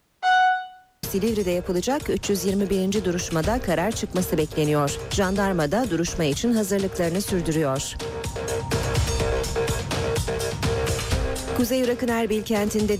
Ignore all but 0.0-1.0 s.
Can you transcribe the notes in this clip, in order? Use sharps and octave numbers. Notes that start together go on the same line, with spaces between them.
F#5